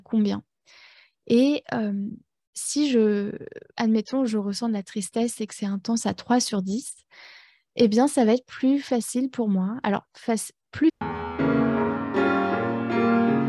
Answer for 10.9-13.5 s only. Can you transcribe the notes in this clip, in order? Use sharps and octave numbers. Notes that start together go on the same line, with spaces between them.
E2
C#3 E3 A#3 C#4
G#2
G3 C#4 F4
A#2
G3 A#3 F4
C#3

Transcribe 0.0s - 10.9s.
combien? Et si je, admettons, je ressens de la tristesse et que c'est intense à 3 sur 10, eh bien, ça va être plus facile pour moi. Alors, plus